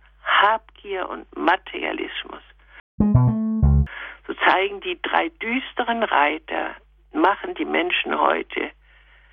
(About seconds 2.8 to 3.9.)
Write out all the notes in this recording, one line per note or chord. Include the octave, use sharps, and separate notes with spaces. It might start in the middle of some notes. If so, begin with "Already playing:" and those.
G#3
B2
A3
C#2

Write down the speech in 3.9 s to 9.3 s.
So zeigen die drei düsteren Reiter, machen die Menschen heute